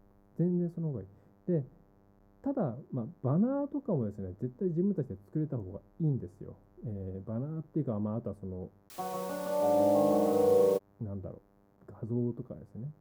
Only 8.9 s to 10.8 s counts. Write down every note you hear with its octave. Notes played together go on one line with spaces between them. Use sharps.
F#3
F#3
D4
D4
G#2
G#2
D#3
F#3
G2
G2
F#3